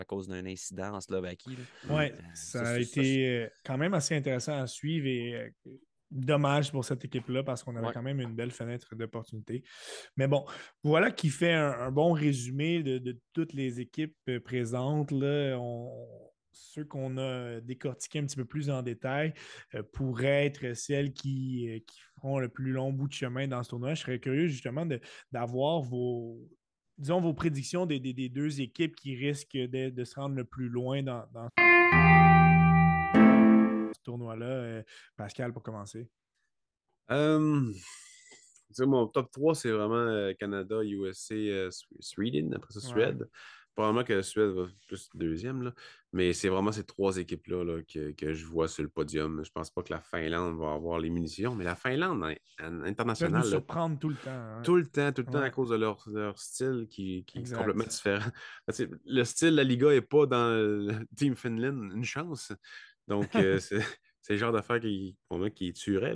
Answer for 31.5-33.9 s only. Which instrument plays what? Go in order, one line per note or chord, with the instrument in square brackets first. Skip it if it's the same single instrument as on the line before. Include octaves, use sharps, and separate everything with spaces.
[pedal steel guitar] F4
[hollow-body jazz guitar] E2 [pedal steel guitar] G4
[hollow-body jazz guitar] A3 C4 E4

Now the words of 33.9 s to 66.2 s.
ce tournoi-là. Pascal, pour commencer mon top 3, c'est vraiment euh, Canada, USA, euh, Sweden, après ça, Suède. Probablement que Suède va plus deuxième, là. mais c'est vraiment ces trois équipes-là que, je vois sur le podium. Je pense pas que la Finlande va avoir les munitions, mais la Finlande internationale. Ils surprendre tout le temps. Hein. Tout le temps, tout le temps à cause de leur, style qui, est complètement différent. le style de la Liga n'est pas dans le Team Finland, une chance. Donc, euh, c'est le genre d'affaire qui, pour moi, qui tuerait.